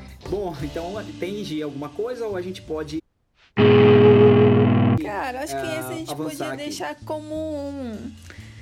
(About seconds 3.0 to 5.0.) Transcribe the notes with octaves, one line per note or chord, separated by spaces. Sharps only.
G#2 B2 G#4